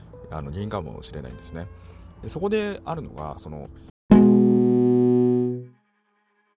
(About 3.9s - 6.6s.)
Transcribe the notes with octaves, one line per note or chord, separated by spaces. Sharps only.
B2 G#3